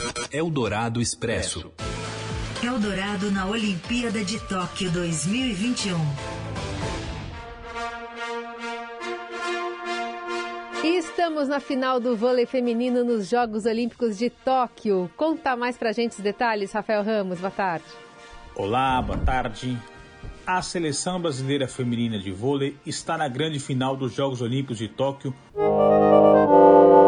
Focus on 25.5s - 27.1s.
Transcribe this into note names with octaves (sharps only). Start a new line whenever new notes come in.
G#2 D#3 G#4
D5
D#5
D#5
D5
D5
C5
G2 F3 D4
D4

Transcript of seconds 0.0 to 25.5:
Eldorado Expresso. Eldorado na Olimpíada de Tóquio 2021. E estamos na final do vôlei feminino nos Jogos Olímpicos de Tóquio. Conta mais pra gente os detalhes, Rafael Ramos. Boa tarde. Olá, boa tarde. A seleção brasileira feminina de vôlei está na grande final dos Jogos Olímpicos de Tóquio,